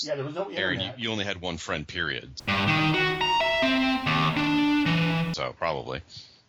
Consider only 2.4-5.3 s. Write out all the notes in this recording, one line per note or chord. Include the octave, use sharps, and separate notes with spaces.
G2
D#3
F#4
A#5
E5
C4
D#2
D4
E3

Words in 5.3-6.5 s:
So probably.